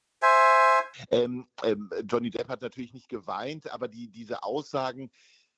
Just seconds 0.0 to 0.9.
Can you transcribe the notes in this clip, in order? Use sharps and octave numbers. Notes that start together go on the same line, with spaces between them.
C5 E5 G#5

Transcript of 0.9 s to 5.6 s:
ähm, ähm, Johnny Depp hat natürlich nicht geweint, aber die, diese Aussagen,